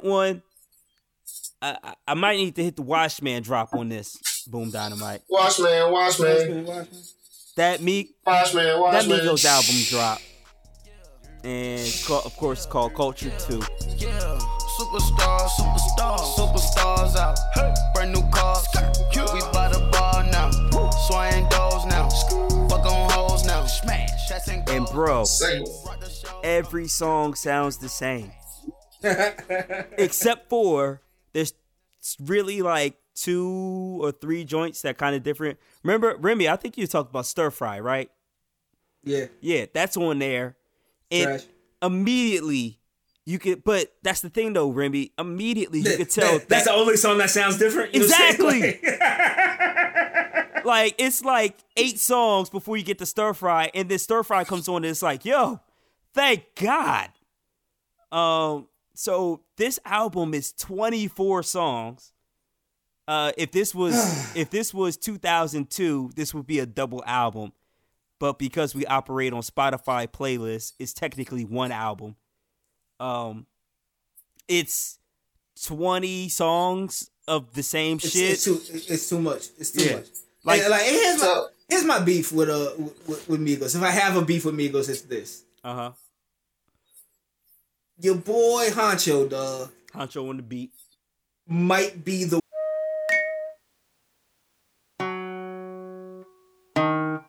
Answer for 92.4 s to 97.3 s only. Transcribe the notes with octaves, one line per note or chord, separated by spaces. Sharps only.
D#5
A#6 C#7
F#3
D#3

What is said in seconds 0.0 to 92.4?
one, I, I, I might need to hit the Watchman drop on this. Boom Dynamite. Watchman, Watchman, That Meek Watchman, that Watchman. Migos album drop. And of course, called Culture 2. Yeah, superstars, superstars, superstars out. Brand new cars, we by the bar now. Swaying doors now, fuck on hoes now. Smash, shots and And bro, Second. every song sounds the same. Except for there's really like two or three joints that kind of different. Remember, Remy, I think you talked about stir fry, right? Yeah. Yeah, that's on there. And Trash. immediately you could but that's the thing though, Remy. Immediately you could tell That- that's that- the only song that sounds different. You know what I'm saying? Exactly. Like- like it's like eight songs before you get to stir fry, and then stir fry comes on and it's like, yo, thank God. Um, so this album is 24 songs. Uh, if this was if this was 2002, this would be a double album. But because we operate on Spotify playlists, it's technically one album. Um, it's 20 songs of the same It's, shit. it's too. It's too much. It's too Yeah. much. Like- Like, like here's my here's my beef with uh with, with Migos. If I have a beef with Migos, it's this. Uh huh. Your boy Huncho, dog, Huncho on the beat. Might be the